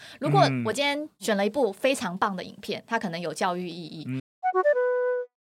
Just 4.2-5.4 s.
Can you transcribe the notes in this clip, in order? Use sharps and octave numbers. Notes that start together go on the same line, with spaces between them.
F#5
F#4
D5
B4